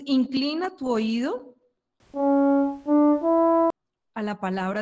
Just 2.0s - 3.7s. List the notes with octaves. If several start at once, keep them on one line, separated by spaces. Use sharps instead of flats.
C#4
D4
E4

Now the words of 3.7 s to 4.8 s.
a la palabra